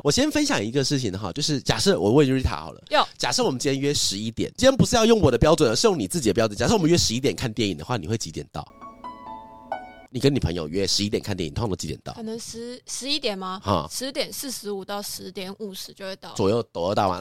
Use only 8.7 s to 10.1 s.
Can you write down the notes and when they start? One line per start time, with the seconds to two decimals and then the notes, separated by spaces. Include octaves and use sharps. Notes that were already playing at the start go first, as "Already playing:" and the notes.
Already playing: C#6
8.81 C#6
9.04 B5
9.26 A5
9.72 F#5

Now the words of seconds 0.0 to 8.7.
我先分享一个事情哈，就是假设我问瑞塔好了，哟，假设我们今天约十一点，今天不是要用我的标准，而是用你自己的标准。假设我们约十一点看电影的话，你会几点到？